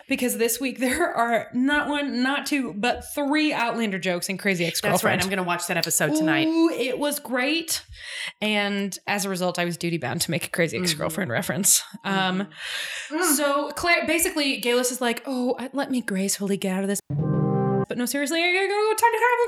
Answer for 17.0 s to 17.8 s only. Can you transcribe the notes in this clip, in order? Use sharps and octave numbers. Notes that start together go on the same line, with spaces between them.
D3
C3 D#3 G3 C4 G4
D#3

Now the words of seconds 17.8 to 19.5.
but no, seriously, I gotta go. Time to travel.